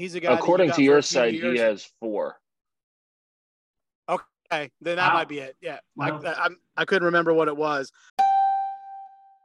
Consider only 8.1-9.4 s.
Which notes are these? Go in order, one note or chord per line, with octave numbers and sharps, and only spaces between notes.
G5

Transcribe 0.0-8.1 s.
He's a guy. According to your site, years. he has four. Okay, then that wow. might be it. Yeah, wow. I, I, I, couldn't remember what it was.